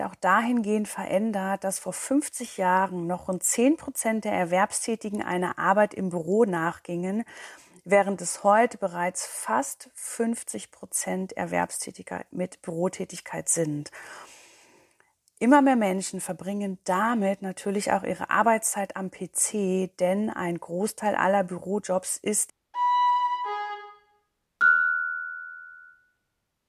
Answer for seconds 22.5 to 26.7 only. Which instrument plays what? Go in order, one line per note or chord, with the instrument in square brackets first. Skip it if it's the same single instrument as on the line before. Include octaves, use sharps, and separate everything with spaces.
[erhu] B5
G#4
[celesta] F6 F#6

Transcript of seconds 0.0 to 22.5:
auch dahingehend verändert, dass vor 50 Jahren noch rund 10 Prozent der Erwerbstätigen einer Arbeit im Büro nachgingen, während es heute bereits fast 50 Prozent Erwerbstätiger mit Bürotätigkeit sind. Immer mehr Menschen verbringen damit natürlich auch ihre Arbeitszeit am PC, denn ein Großteil aller Bürojobs ist